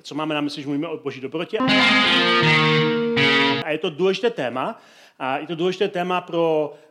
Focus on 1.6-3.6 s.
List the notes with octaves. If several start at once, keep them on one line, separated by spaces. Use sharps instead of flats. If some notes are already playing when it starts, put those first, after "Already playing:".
Already playing: C4
G#3
A#3
G#3
F3 A#3
D#3
C#3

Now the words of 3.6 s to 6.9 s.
A je to důležité téma. A je to důležité téma pro,